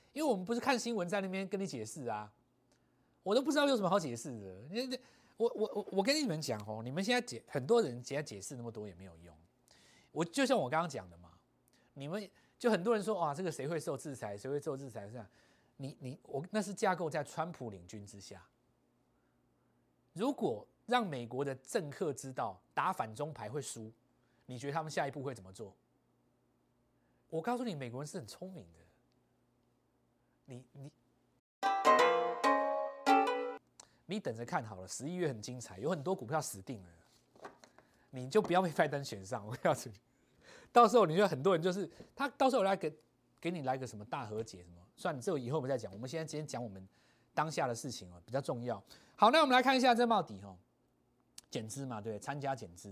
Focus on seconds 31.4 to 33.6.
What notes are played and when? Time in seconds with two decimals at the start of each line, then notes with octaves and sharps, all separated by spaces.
31.63 E4 G4
31.85 B2 E3 C5 D#5
31.99 E3 F3 A#3 B4
32.44 C#4 C5 D#5
33.06 C#4 G4 A4
33.27 B4